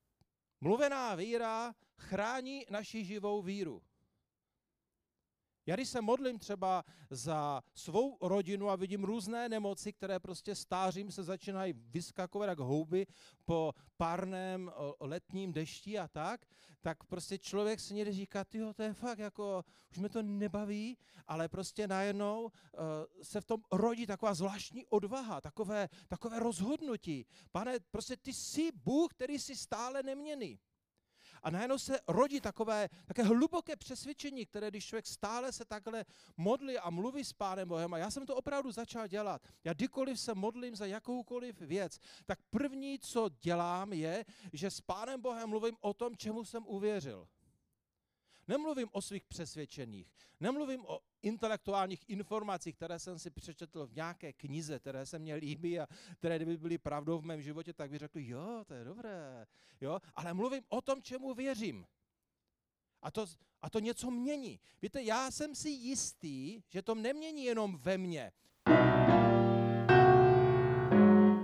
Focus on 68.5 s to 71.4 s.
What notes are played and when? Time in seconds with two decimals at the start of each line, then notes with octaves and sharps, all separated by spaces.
68.66 C2 B2 D#4 E5
69.07 A#2 G3 F4
69.89 D#1 C3 F#4 G6 E7
70.91 G#2 F#3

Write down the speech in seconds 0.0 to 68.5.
Mluvená víra chrání naši živou víru. Já když se modlím třeba za svou rodinu a vidím různé nemoci, které prostě stářím se začínají vyskakovat jak houby po párném letním dešti a tak, tak prostě člověk si někdy říká, tyjo, to je fakt jako, už mi to nebaví, ale prostě najednou uh, se v tom rodí taková zvláštní odvaha, takové, takové rozhodnutí. Pane, prostě ty jsi Bůh, který jsi stále neměný. A najednou se rodí takové, také hluboké přesvědčení, které když člověk stále se takhle modlí a mluví s Pánem Bohem, a já jsem to opravdu začal dělat. Já kdykoliv se modlím za jakoukoliv věc, tak první, co dělám, je, že s Pánem Bohem mluvím o tom, čemu jsem uvěřil. Nemluvím o svých přesvědčeních, nemluvím o intelektuálních informacích, které jsem si přečetl v nějaké knize, které se mně líbí a které kdyby byly pravdou v mém životě, tak bych řekl, jo, to je dobré, jo, ale mluvím o tom, čemu věřím. A to, a to něco mění. Víte, já jsem si jistý, že to nemění jenom ve mně,